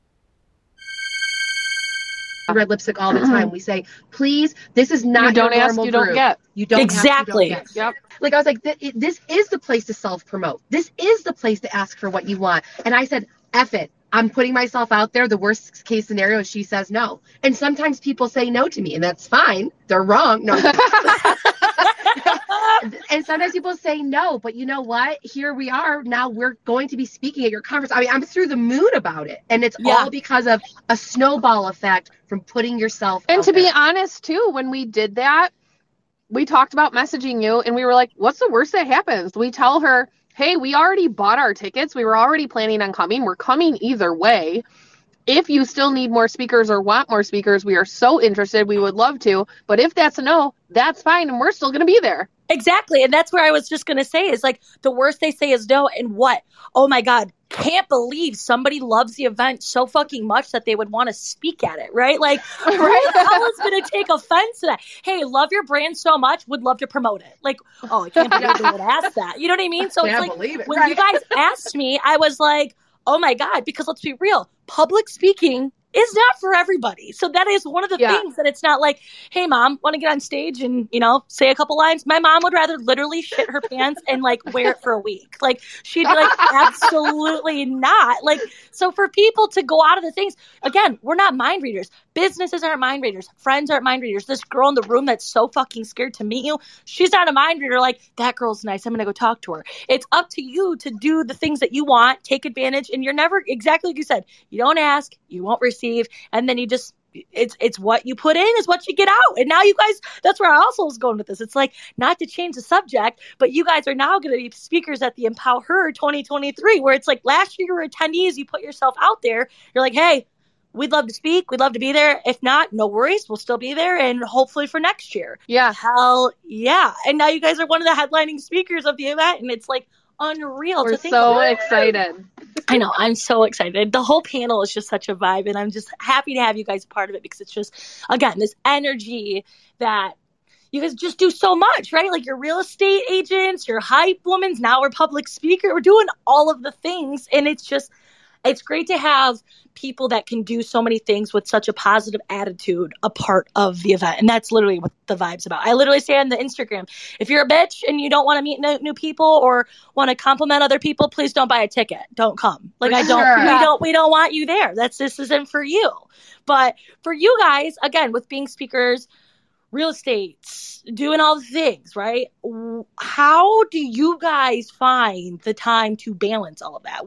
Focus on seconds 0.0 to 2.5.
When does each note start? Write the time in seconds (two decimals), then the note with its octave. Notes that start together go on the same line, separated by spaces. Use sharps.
0.77 G6 C#7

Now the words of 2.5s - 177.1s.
in Red Lipstick all the time, we say, please, this is not you don't ask, you don't get. You don't ask, you don't Exactly. Yep. Like I was like, this is the place to self promote. This is the place to ask for what you want. And I said, F it. I'm putting myself out there. The worst case scenario is she says no. And sometimes people say no to me, and that's fine. They're wrong. No. and sometimes people say no, but you know what? Here we are. Now we're going to be speaking at your conference. I mean, I'm through the moon about it. And it's Yeah. all because of a snowball effect from putting yourself And out to be honest, too, when we did that, we talked about messaging you and we were like, what's the worst that happens? We tell her, hey, we already bought our tickets. We were already planning on coming. We're coming either way. If you still need more speakers or want more speakers, we are so interested. We would love to. But if that's a no, that's fine. And we're still going to be there. Exactly. And that's where I was just going to say is like the worst they say is no. And what? Oh my God. Can't believe somebody loves the event so fucking much that they would want to speak at it, right? Like, who the hell is going to take offense to that? Hey, love your brand so much, would love to promote it. Like, oh, I can't believe they would ask that. You know what I mean? So Can't it's like it. when right. you guys asked me, I was like, oh my God, because let's be real, public speaking is not for everybody. So that is one of the Yeah. things that it's not like, hey mom, want to get on stage and, you know, say a couple lines. My mom would rather literally shit her pants and like wear it for a week. Like she'd be like, absolutely not. Like, so for people to go out of the things, again, we're not mind readers. Businesses aren't mind readers. Friends aren't mind readers. This girl in the room that's so fucking scared to meet you, she's not a mind reader. Like, that girl's nice. I'm going to go talk to her. It's up to you to do the things that you want, take advantage, and you're never exactly like you said. You don't ask, you won't receive, and then you just it's it's what you put in is what you get out. And now you guys, that's where I also was going with this. It's like not to change the subject, but you guys are now going to be speakers at the Empower Her 2023, where it's like last year you were attendees, you put yourself out there. You're like, hey, we'd love to speak, we'd love to be there. If not, no worries, we'll still be there, and hopefully for next year. Yeah. Hell yeah! And now you guys are one of the headlining speakers of the event, and it's like unreal We're to think so about. excited. I know. I'm so excited. The whole panel is just such a vibe, and I'm just happy to have you guys a part of it because it's just, again, this energy that you guys just do so much, right? Like your real estate agents, your hype women's, now we're public speaker. We're doing all of the things, and it's just, it's great to have people that can do so many things with such a positive attitude a part of the event. And that's literally what the vibe's about. I literally say on the Instagram, if you're a bitch and you don't want to meet no, new people or want to compliment other people, please don't buy a ticket. Don't come. Like I don't sure. we don't we don't want you there. That's this isn't for you. But for you guys, again, with being speakers, real estate, doing all the things, right? How do you guys find the time to balance all of that?